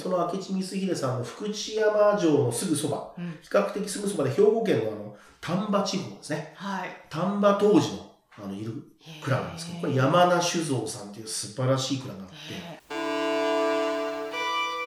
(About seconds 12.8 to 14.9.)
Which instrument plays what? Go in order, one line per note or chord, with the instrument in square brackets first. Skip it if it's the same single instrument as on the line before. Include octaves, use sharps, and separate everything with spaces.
[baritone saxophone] D3 [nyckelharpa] E4
[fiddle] B4 D6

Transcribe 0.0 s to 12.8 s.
その明智光秀さんの福知山城のすぐそば、うん。比較的すぐそばで兵庫県のあの、丹波地方ですね。はい。丹波当時の、あの、いる蔵なんですけど、これ山名酒造さんっていう素晴らしい蔵があって、